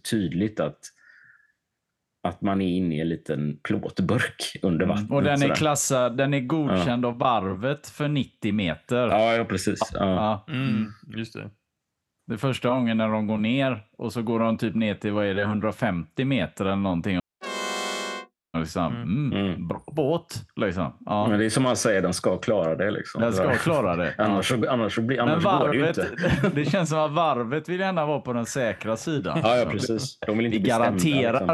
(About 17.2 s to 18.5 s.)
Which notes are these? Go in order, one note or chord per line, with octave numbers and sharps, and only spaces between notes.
G3 G#3 B3 F4 F#4 C5